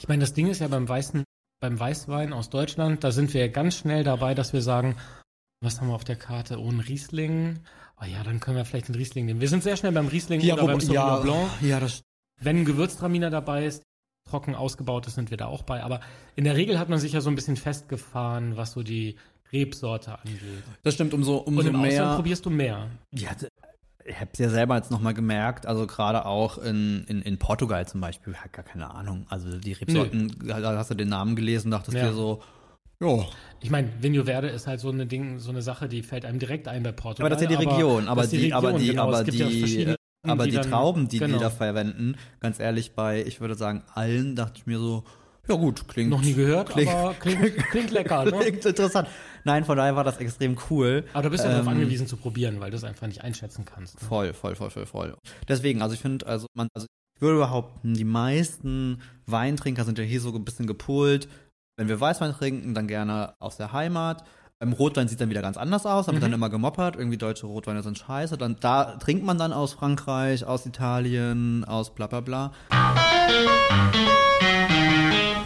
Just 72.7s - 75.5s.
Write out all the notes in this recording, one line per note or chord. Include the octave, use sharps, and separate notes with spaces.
B1
E4
F4
A#3
C#5
G2
A3
C#5
F#3
D#3
D#3
G#3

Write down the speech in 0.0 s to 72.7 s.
Ich meine, das Ding ist ja beim weißen, beim Weißwein aus Deutschland, da sind wir ja ganz schnell dabei, dass wir sagen, Was haben wir auf der Karte? Oh, ein Riesling. Oh ja, dann können wir vielleicht den Riesling nehmen. Wir sind sehr schnell beim Riesling Ja, oder beim Sauvignon ja, Blanc. ja, das Wenn ein Gewürztraminer dabei ist, trocken ausgebaut ist, sind wir da auch bei. Aber in der Regel hat man sich ja so ein bisschen festgefahren, was so die Rebsorte angeht. Das stimmt, umso, umso Und im Ausland mehr. probierst du mehr. Ja, ich hab's ja selber jetzt nochmal gemerkt, also gerade auch in, in, in Portugal zum Beispiel, ich gar keine Ahnung. Also die Rebsorten, da hast du den Namen gelesen, dachtest Ja. dir so, ja, Ich meine, Vinho Verde ist halt so eine Ding, so eine Sache, die fällt einem direkt ein bei Portugal. aber das ist ja die Region, aber das ist die, aber die, genau. aber Es ja die, verschiedene, aber die, dann- Trauben, die genau. die da verwenden, ganz ehrlich, bei, ich würde sagen, allen dachte ich mir so, ja gut, klingt. noch nie gehört, klingt, aber klingt, klingt lecker, ne? klingt interessant. Nein, von daher war das extrem cool. Aber du bist ja darauf Ähm, angewiesen zu probieren, weil du es einfach nicht einschätzen kannst. Ne? Voll, voll, voll, voll, voll. Deswegen, also ich finde, also man, also ich würde behaupten, die meisten Weintrinker sind ja hier so ein bisschen gepolt. Wenn wir Weißwein trinken, dann gerne aus der Heimat. Beim Rotwein sieht dann wieder ganz anders aus, wird Mhm. dann immer gemoppert, irgendwie deutsche Rotweine sind scheiße. Dann da trinkt man dann aus Frankreich, aus Italien, aus bla bla bla.